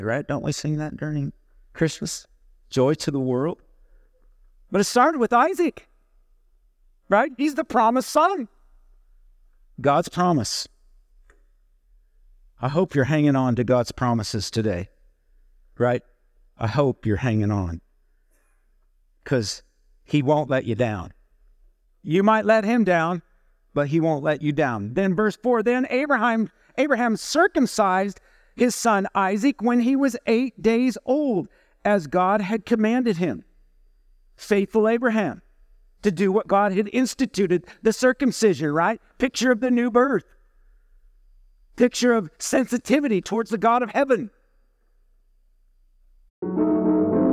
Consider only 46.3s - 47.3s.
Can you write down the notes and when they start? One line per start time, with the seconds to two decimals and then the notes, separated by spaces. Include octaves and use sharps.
46.42 F#3
46.56 A3 D#4 A4
46.70 F#3
46.84 A3 D#4 A4
46.98 G2
47.11 D#3 F#3 A3 C4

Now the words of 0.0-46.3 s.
right? Don't we sing that during Christmas? Joy to the world. But it started with Isaac, right? He's the promised son. God's promise. I hope you're hanging on to God's promises today, right? I hope you're hanging on because He won't let you down. You might let Him down, but He won't let you down. Then, verse 4 Then Abraham, Abraham circumcised his son Isaac when he was eight days old, as God had commanded him. Faithful Abraham to do what God had instituted the circumcision, right? Picture of the new birth picture of sensitivity towards the God of heaven.